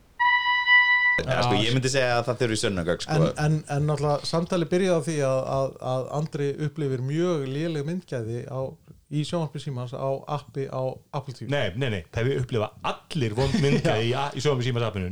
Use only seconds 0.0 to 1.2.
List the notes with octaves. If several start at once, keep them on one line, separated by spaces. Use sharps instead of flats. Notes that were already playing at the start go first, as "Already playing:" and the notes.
B5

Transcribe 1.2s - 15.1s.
Eh, sko, Ég myndi segja að það þurfi sönnagögg sko. en, en, en náttúrulega samtali byrjaði á því að, að, að Andri upplifir mjög léleg myndgæði á, í sjónvarpi símans á appi á Apple TV Nei, nei, nei, það hefur upplifað allir vond myndgæði í, í sjóðum símasappinu